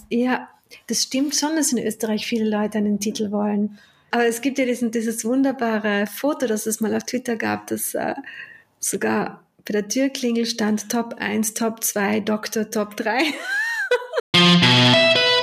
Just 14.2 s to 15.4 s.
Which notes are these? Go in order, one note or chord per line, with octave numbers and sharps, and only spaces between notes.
F3
B2
E5
B4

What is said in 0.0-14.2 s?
Ja, das stimmt schon, dass in Österreich viele Leute einen Titel wollen. Aber es gibt ja diesen, dieses wunderbare Foto, das es mal auf Twitter gab, das äh, sogar bei der Türklingel stand Top 1, Top 2, Doktor, Top 3.